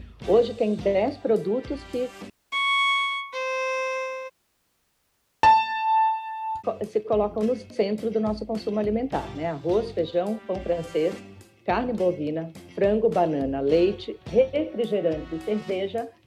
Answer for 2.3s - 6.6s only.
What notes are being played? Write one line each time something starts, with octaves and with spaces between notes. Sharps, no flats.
C#6
C5
A5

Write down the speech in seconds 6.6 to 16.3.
se colocam no centro do nosso consumo alimentar, né? Arroz, feijão, pão francês, carne bovina, frango, banana, leite, refrigerante, cerveja